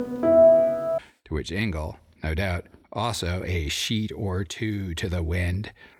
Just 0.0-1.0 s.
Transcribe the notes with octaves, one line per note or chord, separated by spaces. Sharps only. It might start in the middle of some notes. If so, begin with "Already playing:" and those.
Already playing: B3
E4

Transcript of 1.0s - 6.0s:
to which Ingle, no doubt also a sheet or two to the wind,